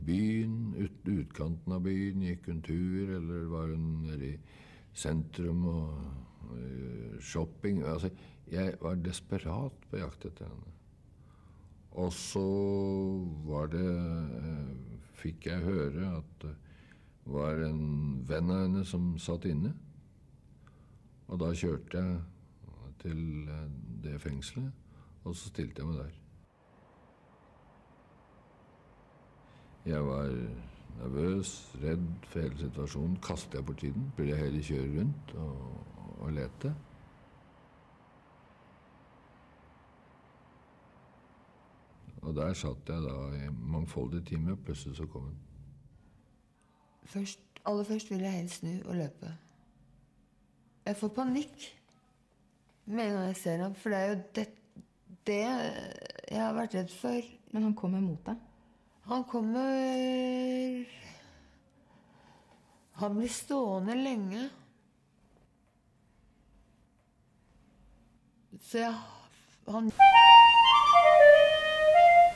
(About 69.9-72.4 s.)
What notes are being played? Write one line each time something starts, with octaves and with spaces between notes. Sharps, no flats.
G5
A#5
C6
D6
D6
F5
D#5
D5
D#5
F5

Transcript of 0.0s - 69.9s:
byen, ut, utkanten av byen. Gikk hun tur, eller var hun nede i sentrum og uh, shopping? Altså, jeg var desperat på jakt etter henne. Og så var det eh, Fikk jeg høre at det var en venn av henne som satt inne. Og da kjørte jeg til eh, det fengselet, og så stilte jeg meg der. Jeg var nervøs, redd for hele situasjonen. Kastet jeg bort tiden? Burde jeg heller kjøre rundt og, og lete? Og der satt jeg da i mangfoldige timer. Plutselig så kom hun. Først, aller først vil jeg helst snu og løpe. Jeg får panikk med en gang jeg ser ham, for det er jo det, det jeg har vært redd for. Men han kommer mot deg? Han kommer Han blir stående lenge. Så jeg han